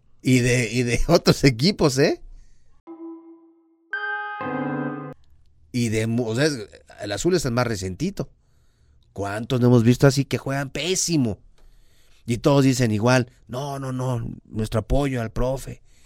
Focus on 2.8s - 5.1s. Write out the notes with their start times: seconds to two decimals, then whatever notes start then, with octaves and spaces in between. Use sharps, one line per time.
2.87 E4
3.93 G#4 G6
4.41 D3 B3 C4 D#4 B4 C5